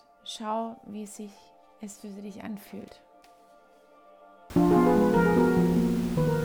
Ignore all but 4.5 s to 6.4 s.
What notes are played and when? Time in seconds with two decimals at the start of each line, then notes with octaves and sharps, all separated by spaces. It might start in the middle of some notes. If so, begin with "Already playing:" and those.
4.56 F3 D4 F4
4.71 F4 G#4
4.76 B3
4.86 G#4 B4
4.96 G#3
5.01 B4
5.14 F3 A#4
5.25 G#4
5.36 B3 F#4 A#4
5.57 F3
5.76 A#3
5.97 A#3
6.17 D#3 B4
6.27 A#4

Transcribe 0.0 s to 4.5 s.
schau, wie sich es für dich anfühlt.